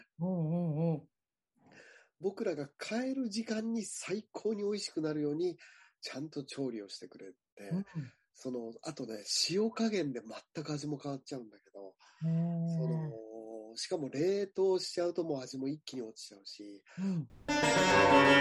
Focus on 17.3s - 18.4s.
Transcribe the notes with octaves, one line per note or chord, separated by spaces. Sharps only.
D4
A#3
F#3
G2
C#3
C#3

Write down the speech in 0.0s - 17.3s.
のね。僕らが帰る時間に最高に美味しくなるように、ちゃんと調理をしてくれて、うん。その、あとね、塩加減で全く味も変わっちゃうんだけど、そへの、しかも冷凍しちゃうともう味も一気に落ちちゃうし、ーうん。